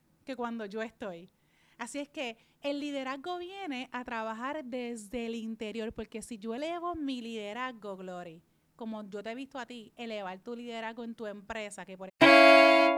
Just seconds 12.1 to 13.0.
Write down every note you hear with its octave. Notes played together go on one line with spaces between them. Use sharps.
C#4 E4 F5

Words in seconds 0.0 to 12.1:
que cuando yo estoy. Así es que el liderazgo viene a trabajar desde el interior, porque si yo elevo mi liderazgo, Glory, como yo te he visto a ti, elevar tu liderazgo en tu empresa, que por